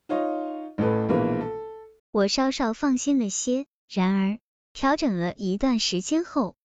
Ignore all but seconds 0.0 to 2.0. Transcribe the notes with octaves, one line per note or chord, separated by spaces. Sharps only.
D#4 F4 C#5 D#5
A1 A2 A4 B4
A#1 B2 E3 G#3 A#3 B4
A4